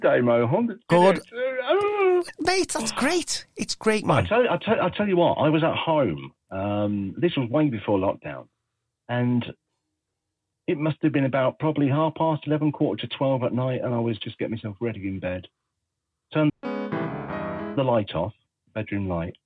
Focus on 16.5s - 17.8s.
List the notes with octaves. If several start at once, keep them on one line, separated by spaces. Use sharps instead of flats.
G#3 B3 C#4
A2 C3 D#3 E3 G3
C#2 D3
E2 G2 E4 D#5
G#3 E4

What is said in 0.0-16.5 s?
Damo. Haunted Studio Good. 2. Oh. Mate, that's great. It's great, I man. tell, I, tell, I tell you what, I was at home. Um, this was way before lockdown. And it must have been about probably half past 11, quarter to 12 at night. And I was just getting myself ready in bed. Turn